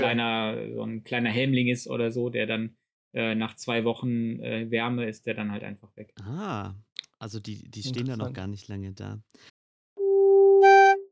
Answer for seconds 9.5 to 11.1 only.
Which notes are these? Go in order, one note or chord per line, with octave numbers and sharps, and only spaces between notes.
G4
G5